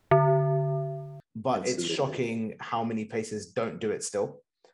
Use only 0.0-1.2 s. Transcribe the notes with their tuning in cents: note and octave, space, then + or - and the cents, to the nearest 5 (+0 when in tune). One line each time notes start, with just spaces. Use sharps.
D3 -25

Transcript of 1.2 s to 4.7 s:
But Absolutely. it's shocking how many places don't do it still.